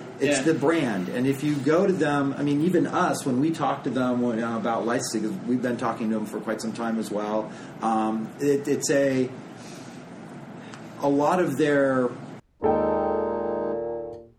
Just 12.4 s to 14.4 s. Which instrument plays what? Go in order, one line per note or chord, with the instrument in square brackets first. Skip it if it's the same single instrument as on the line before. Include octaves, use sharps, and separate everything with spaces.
[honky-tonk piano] D#2 A4 G5 [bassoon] A#2 [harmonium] G#3 D#4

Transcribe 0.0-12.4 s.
it's Yeah. the brand, and if you go to them, I mean, even us when we talk to them uh, about licensing, we've been talking to them for quite some time as well. Um, it, it's a a lot of their